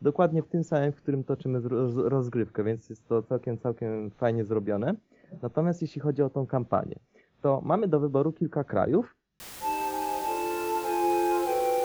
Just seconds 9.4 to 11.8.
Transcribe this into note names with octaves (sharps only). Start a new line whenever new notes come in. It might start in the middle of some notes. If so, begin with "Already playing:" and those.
D#4 G4 C5 A5
G#5
D4 F4 A4 A5
F4 A4 C5 G#5
D4 F#4 B4 G5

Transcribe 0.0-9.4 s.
Dokładnie w tym samym, w którym toczymy rozgrywkę, więc jest to całkiem, całkiem fajnie zrobione. Natomiast jeśli chodzi o tą kampanię, to mamy do wyboru kilka krajów.